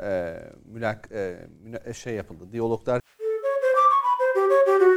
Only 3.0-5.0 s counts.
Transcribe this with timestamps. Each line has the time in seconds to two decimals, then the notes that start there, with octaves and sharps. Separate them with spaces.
3.21 A4
3.43 C#5
3.62 C5
3.75 D6
3.90 C#6
4.03 B5
4.19 C5
4.35 G4
4.49 C#5
4.66 G4
4.80 F#4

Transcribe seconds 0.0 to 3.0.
e, mülak, e, müla- şey yapıldı, diyaloglar